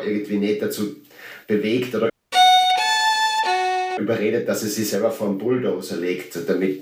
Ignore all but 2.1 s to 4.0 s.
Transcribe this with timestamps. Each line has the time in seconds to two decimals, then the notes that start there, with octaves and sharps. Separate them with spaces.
2.32 F#5
2.77 A5
3.45 F#4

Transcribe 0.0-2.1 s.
irgendwie nicht dazu bewegt oder